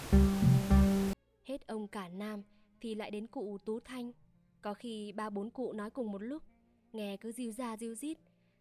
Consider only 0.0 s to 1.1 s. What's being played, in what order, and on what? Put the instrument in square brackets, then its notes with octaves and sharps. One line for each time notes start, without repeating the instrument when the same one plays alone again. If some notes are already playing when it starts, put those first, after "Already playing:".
[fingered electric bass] C#2 [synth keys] G3
[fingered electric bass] C3 F3 A3
[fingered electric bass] C#2 [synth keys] G3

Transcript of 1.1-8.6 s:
Hết ông cả nam thì lại đến cụ Tú Thanh. Có khi ba bốn cụ nói cùng một lúc, nghe cứ diêu ra diêu rít.